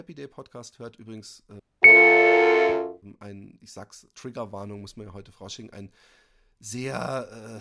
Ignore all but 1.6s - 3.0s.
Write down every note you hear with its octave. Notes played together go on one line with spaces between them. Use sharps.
F#2 F4 A4 C#7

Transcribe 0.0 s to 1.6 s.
Happy Day Podcast hört. Übrigens